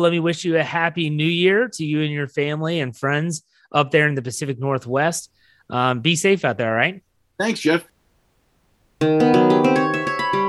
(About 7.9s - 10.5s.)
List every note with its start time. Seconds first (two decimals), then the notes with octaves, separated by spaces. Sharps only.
9.01 D#3
9.20 B3
9.34 F#3
9.50 G4
9.64 C4
9.76 C#5
9.94 E5
10.07 C#5
10.19 B5
10.33 G3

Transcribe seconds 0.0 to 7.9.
Let me wish you a happy New Year to you and your family and friends up there in the Pacific Northwest. Um, be safe out there, all right? Thanks, Jeff.